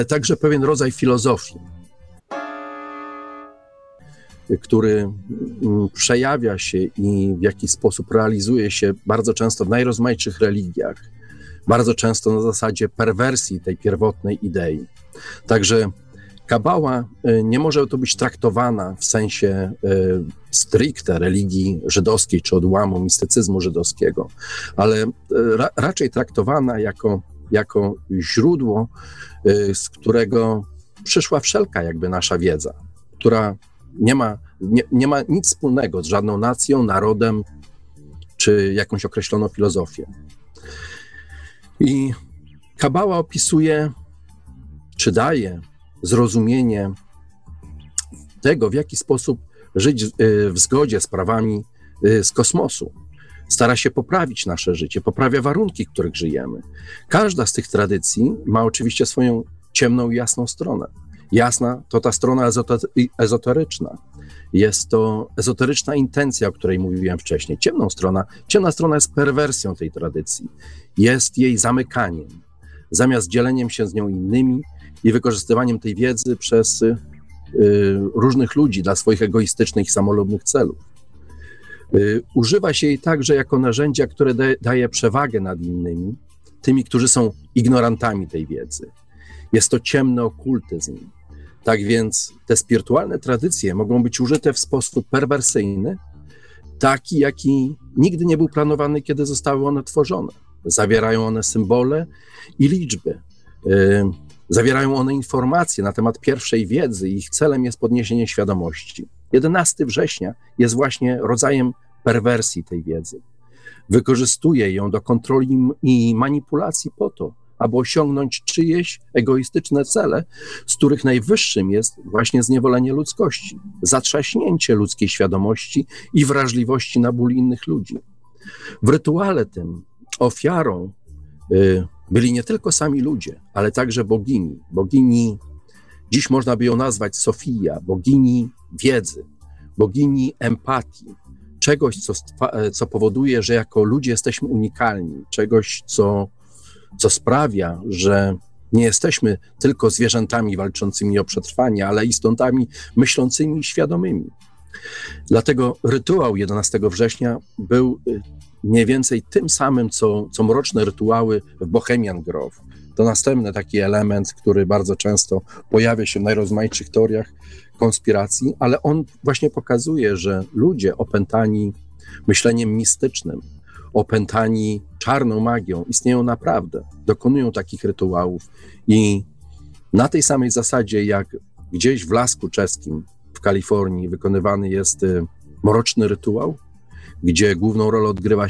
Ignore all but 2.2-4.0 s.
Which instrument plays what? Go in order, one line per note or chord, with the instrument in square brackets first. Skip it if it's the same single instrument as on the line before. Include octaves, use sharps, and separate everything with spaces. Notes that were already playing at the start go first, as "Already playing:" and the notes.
[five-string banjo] C#4 F4 [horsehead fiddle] D4 [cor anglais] G#4 [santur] C#5 E5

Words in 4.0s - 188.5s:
który mm, przejawia się i w jakiś sposób realizuje się bardzo często w najrozmaitszych religiach bardzo często na zasadzie perwersji tej pierwotnej idei. Także Kabała y, nie może to być traktowana w sensie y, stricte religii żydowskiej czy odłamu mistycyzmu żydowskiego, ale y, ra, raczej traktowana jako, jako źródło, z którego przyszła wszelka jakby nasza wiedza, która nie ma, nie, nie ma nic wspólnego z żadną nacją, narodem czy jakąś określoną filozofią. I Kabała opisuje, czy daje zrozumienie tego, w jaki sposób żyć w zgodzie z prawami y, z kosmosu. Stara się poprawić nasze życie, poprawia warunki, w których żyjemy. Każda z tych tradycji ma oczywiście swoją ciemną i jasną stronę. Jasna to ta strona ezoteryczna. Jest to ezoteryczna intencja, o której mówiłem wcześniej. Ciemną strona, ciemna strona jest perwersją tej tradycji. Jest jej zamykaniem. Zamiast dzieleniem się z nią innymi i wykorzystywaniem tej wiedzy przez y, różnych ludzi dla swoich egoistycznych i samolubnych celów. Y, używa się jej także jako narzędzia, które daje przewagę nad innymi, tymi, którzy są ignorantami tej wiedzy. Jest to ciemny okultyzm. Tak więc te spirytualne tradycje mogą być użyte w sposób perwersyjny, taki, jaki nigdy nie był planowany, kiedy zostały one tworzone. Zawierają one symbole i liczby. Y, zawierają one informacje na temat pierwszej wiedzy ich celem jest podniesienie świadomości. 11 września jest właśnie rodzajem perwersji tej wiedzy. Wykorzystuje ją do kontroli i manipulacji po to, aby osiągnąć czyjeś egoistyczne cele, z których najwyższym jest właśnie zniewolenie ludzkości, zatrzaśnięcie ludzkiej świadomości i wrażliwości na ból innych ludzi. W rytuale tym ofiarą y, byli nie tylko sami ludzie, ale także bogini. Bogini, dziś można by ją nazwać Sofia, bogini wiedzy, bogini empatii, czegoś, co, co powoduje, że jako ludzie jesteśmy unikalni, czegoś, co, co sprawia, że nie jesteśmy tylko zwierzętami walczącymi o przetrwanie, ale istotami myślącymi i świadomymi. Dlatego rytuał 11 września był y, mniej więcej tym samym, co, co mroczne rytuały w Bohemian Grove. To następny taki element, który bardzo często pojawia się w najrozmaitszych teoriach konspiracji, ale on właśnie pokazuje, że ludzie opętani myśleniem mistycznym, opętani czarną magią, istnieją naprawdę, dokonują takich rytuałów i na tej samej zasadzie, jak gdzieś w lasku czeskim w Kalifornii wykonywany jest y, mroczny rytuał, gdzie główną rolę odgrywa